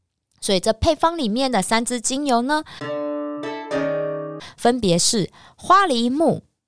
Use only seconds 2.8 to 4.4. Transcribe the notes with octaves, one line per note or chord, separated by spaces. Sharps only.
D3
E4 A4
D#3 C#4 D#4 G#4 D5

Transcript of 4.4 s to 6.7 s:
分别是花梨木、